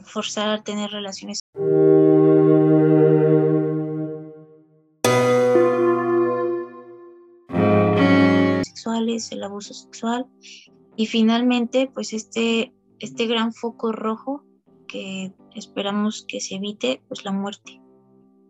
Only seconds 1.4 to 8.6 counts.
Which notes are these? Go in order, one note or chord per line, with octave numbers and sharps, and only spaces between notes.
D#3 G4
B2
F4
F2 G#2
G#2 F#3 C#4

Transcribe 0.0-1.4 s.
forzar a tener relaciones